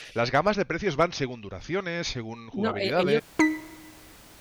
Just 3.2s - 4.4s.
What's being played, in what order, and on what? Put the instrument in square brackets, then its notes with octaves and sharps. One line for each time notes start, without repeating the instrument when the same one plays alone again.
[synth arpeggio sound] D#4 B6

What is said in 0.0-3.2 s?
las gamas de precios van según duraciones, según jugabilidades...